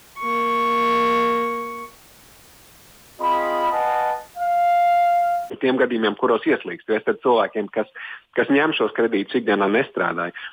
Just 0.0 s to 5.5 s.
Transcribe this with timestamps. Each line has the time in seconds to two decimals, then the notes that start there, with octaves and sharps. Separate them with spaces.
0.19 A#3 C#6
3.20 C4 F4 G#4 D#5 B5
3.71 B4 D#5 F5 F#5 G#5 A5
4.36 F5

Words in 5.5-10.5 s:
tiem gadījumiem, kuros ieslīgst. Es tad cilvēkiem, kas, kas ņem šos kredītus, ikdienā nestrādāju.